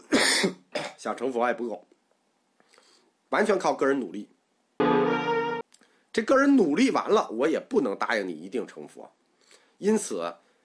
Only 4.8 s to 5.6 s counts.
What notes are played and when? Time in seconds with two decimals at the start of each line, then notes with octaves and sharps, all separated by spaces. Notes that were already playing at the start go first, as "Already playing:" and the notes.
Already playing: D3 F3 B3 G#4
5.09 A#4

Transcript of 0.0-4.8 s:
想成佛还不够，完全靠个人努力。